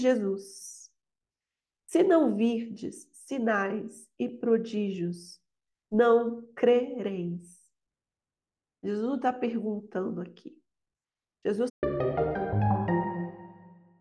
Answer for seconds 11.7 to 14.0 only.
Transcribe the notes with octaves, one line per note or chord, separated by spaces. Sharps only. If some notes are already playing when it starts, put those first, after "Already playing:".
D2 D5
C3 D#5
D#3 F5
G3 G5
G#2
G#5
G3
F3 A#5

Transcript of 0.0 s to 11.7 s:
Jesus: Se não virdes sinais e prodígios, não crereis. Jesus está perguntando aqui. Jesus